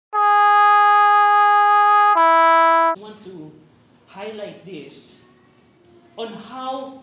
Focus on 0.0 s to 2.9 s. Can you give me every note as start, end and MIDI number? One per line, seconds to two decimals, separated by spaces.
0.15 2.15 68
2.16 2.90 64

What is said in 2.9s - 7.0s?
want to highlight this on how